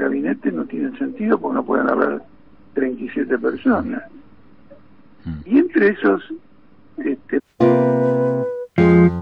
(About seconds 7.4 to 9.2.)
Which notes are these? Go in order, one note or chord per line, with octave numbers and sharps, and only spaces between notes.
C3 A#3 F4 B4
F2 F3 G#3